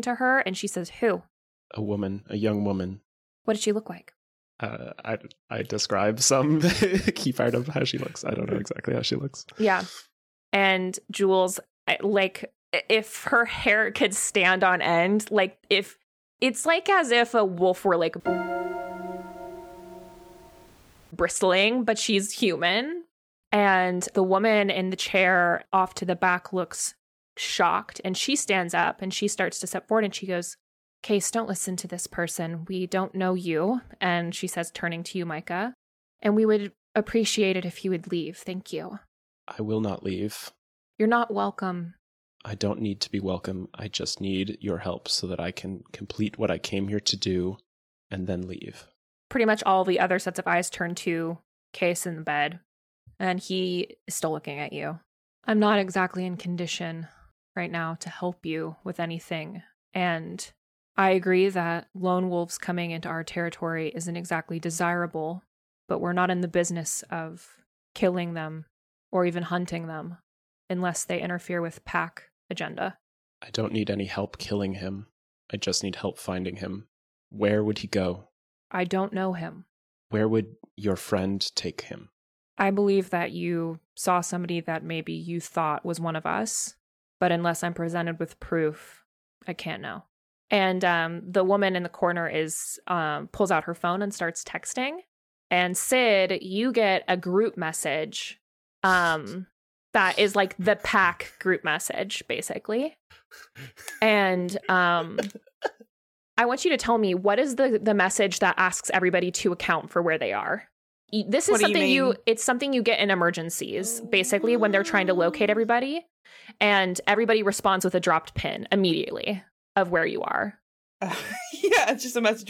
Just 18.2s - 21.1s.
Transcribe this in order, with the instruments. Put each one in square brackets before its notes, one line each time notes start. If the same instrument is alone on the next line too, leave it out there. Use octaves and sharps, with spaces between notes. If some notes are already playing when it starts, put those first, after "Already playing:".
[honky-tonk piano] F#3 E4 F4 F5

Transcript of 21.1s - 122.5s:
bristling but she's human. And the woman in the chair off to the back looks shocked and she stands up and she starts to step forward and she goes case don't listen to this person. We don't know you. And she says turning to you micah. And we would appreciate it if you would leave. Thank you. I will not leave. you're not welcome I don't need to be welcome. I just need your help so that I can complete what I came here to do and then leave. pretty much all the other sets of eyes turn to Case in the bed, and he is still looking at you. I'm not exactly in condition right now to help you with anything, and I agree that lone wolves coming into our territory isn't exactly desirable, but we're not in the business of killing them or even hunting them unless they interfere with pack agenda. I don't need any help killing him. I just need help finding him. Where would he go? I don't know him. Where would your friend take him? I believe that you saw somebody that maybe you thought was one of us, but unless I'm presented with proof, I can't know. And um, the woman in the corner is um, pulls out her phone and starts texting. And Sid, you get a group message um, that is like the pack group message, basically. And um, I want you to tell me what is the the message that asks everybody to account for where they are. This is What do you something you, it's something you get in emergencies, basically when they're trying to locate everybody, and everybody responds with a dropped pin immediately of where you are. yeah, it's just a message